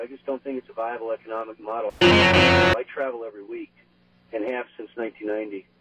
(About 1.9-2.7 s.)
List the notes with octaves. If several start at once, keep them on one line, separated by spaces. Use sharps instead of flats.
F#1 F2 F3 F#3
G#3
F#3
F#1 F2 F3 F#3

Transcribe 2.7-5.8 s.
I travel every week and have since 1990.